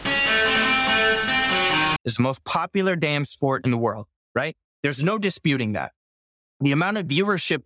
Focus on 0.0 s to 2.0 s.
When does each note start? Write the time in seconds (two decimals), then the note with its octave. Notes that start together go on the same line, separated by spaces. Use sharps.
0.06 C#4
0.26 A3
0.47 C4
0.56 A3
0.64 C4
0.88 A3
1.28 C4
1.49 F#3
1.70 D#3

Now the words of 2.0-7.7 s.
is the most popular damn sport in the world, right? There's no disputing that. The amount of viewership